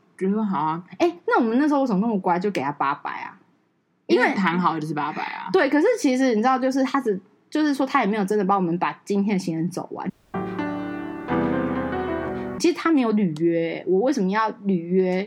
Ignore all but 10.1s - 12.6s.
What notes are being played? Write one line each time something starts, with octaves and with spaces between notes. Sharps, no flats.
A1 A2 F#3 G4
D4
E1 E2 C3 E3 G3 B3
C4
C4
F#4
E4
C2 B2 G3 F#4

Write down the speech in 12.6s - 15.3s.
其实他没有履约，我为什么要履约？